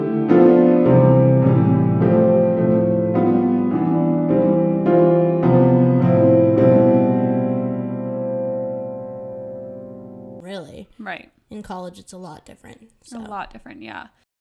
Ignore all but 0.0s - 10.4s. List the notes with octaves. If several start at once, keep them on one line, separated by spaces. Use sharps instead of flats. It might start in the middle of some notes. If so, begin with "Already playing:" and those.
Already playing: D3 A3 E4 G4
F3 B3 D4 F4 A4
C3 E3 G3 C4
A2 E3 G3
F3 A3 C4 G4
A2 F3 A3
G3 B3 F4
E3 B3 D4
E3 G3 C4
E3 G3 C4 F4
C3 F3 B3
A2 F3 C4 E4
B2 G3 C4 E4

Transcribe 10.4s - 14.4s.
Really, Right. in college, it's a lot different. So. A lot different, yeah.